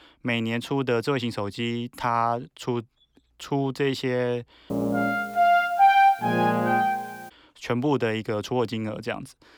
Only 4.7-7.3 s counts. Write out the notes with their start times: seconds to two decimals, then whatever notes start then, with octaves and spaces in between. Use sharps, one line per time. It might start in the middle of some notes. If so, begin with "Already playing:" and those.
Already playing: A#1 A#2 G#3 C#4
4.93 F5
5.36 F5
5.79 G5
6.21 A#2 F3 G#3 G#5
6.64 G5